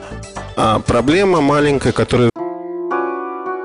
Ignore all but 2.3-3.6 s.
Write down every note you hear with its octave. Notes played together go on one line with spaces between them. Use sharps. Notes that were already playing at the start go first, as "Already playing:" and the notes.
F3 E4
C#4 F#4 B4 D5
F#4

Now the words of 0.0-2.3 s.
А проблема маленькая, которая